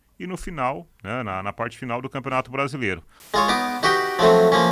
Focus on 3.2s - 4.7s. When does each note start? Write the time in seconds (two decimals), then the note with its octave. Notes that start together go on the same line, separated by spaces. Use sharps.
3.34 G#3 F4 C#5
3.48 B3 D#4 D6
3.83 D#4 F#4 G4 B4 G5
4.19 F3 F#3 A3 C4
4.52 F3 A#3 C#4